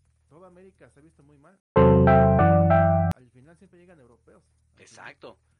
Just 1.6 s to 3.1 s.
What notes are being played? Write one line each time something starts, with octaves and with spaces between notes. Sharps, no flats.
E2 C3 F#3 A4 C5
E5 G5
F#2 E3 D5 F#5
E5 G5